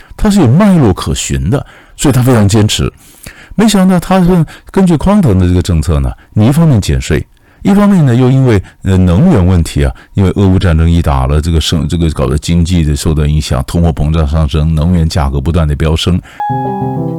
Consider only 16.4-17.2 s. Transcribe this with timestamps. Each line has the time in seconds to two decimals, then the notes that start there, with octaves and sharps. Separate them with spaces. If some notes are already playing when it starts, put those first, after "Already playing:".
Already playing: G#5
16.49 C3
16.65 G3
16.81 C3
16.96 E3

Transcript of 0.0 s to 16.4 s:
他是有脉络可循的，所以他非常坚持。没想到他是根据匡腾的这个政策呢，你一方面减税，一方面呢又因为呃能源问题啊，因为俄乌战争一打了，这个生这个搞得经济的受到影响，通货膨胀上升，能源价格不断的飙升，